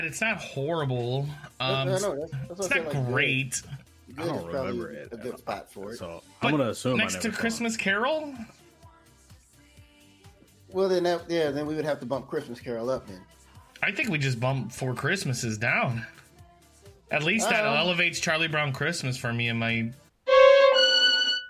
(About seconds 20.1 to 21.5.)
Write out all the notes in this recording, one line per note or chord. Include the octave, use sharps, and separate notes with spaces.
C5 C#5
F#6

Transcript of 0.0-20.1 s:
It's not horrible. Um, I it's, know, that's, that's it's not like great. Good I don't remember it. A good spot for it. So I'm gonna assume I next to never saw it. Christmas Carol. Well, then that yeah, then we would have to bump Christmas Carol up then. I think we just bump Four Christmases down. At least that Um, elevates Charlie Brown Christmas for me in my,